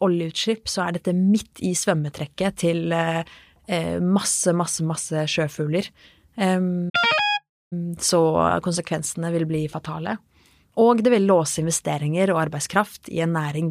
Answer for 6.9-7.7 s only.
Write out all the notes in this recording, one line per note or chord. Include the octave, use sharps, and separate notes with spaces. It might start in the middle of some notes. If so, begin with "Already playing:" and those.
F5
A#4
D#5
G#5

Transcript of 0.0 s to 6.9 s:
oljeutslipp, så er dette midt i svømmetrekket til eh, eh, masse, masse, masse sjøfugler. Eh,